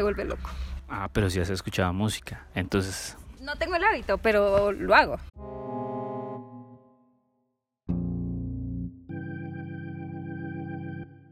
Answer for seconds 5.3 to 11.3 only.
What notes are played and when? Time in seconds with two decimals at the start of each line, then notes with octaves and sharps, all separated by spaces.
5.36 C#2 C3 G#3
5.66 A#2 B3 G#5
7.89 A#1 F2
9.09 G2 C#3 E3 G5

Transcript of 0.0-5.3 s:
vuelve loco. Ah, pero si has escuchado música, entonces... No tengo el hábito, pero lo hago.